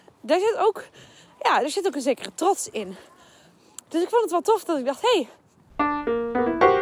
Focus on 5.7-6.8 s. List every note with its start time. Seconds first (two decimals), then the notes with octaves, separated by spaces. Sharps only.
5.79 D4
6.07 A#3
6.35 A#3 B3
6.46 E4
6.61 F#4 G4 A#4 C5 C#6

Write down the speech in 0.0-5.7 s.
daar zit ook, ja, er zit ook een zekere trots in. Dus ik vond het wel tof dat ik dacht: hé, hey,